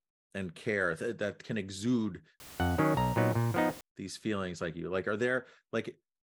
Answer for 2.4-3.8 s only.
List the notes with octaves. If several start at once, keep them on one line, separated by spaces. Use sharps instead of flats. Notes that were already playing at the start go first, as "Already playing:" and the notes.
F2 F#5
D#3 F#3 C#4
B1 A#5
A#2 F#3 B3 D#4
A#2
F3 B3 D#4